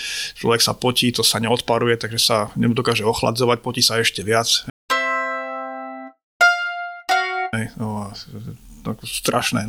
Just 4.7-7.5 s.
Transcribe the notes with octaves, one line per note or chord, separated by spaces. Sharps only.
C4 E5
F5
F#4 F5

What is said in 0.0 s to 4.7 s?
Človek sa potí, to sa neodparuje, takže sa nedokáže ochladzovať, potí sa ešte viac.